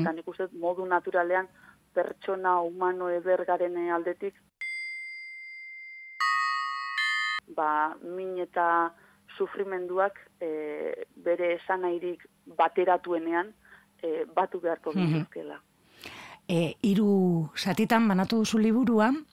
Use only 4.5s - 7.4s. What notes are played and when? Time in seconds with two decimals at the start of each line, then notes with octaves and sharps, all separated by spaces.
4.61 C7
6.20 C#6 D#6 A#6 B6
6.98 A6 C7 G7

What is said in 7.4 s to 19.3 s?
ba, min eta sufrimenduak e, bere esanairik bateratuenean e, batu beharko mm E, iru satitan banatu duzu liburua,